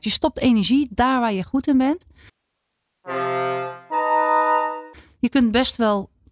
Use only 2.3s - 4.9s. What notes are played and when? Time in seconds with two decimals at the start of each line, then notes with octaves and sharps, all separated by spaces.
3.07 C3 F3
3.92 D#4 B4 A5 A#5